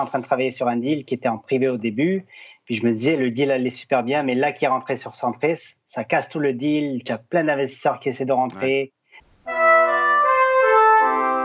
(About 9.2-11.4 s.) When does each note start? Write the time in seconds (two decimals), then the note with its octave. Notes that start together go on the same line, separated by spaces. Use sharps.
9.48 B3 F4 E5
9.86 D5
10.24 C5
10.63 A4
11.00 C4 E4 G4 C5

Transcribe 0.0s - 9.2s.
en train de travailler sur un deal qui était en privé au début puis je me disais le deal allait super bien mais là qui est rentré sur Centris ça casse tout le deal tu as plein d'investisseurs qui essaient de rentrer